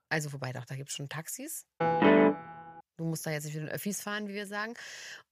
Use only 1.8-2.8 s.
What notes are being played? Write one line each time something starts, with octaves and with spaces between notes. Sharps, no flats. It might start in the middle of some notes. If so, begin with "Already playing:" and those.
Already playing: E3
G2 D3 A3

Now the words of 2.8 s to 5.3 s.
Du musst da jetzt nicht mit den Öffis fahren, wie wir sagen.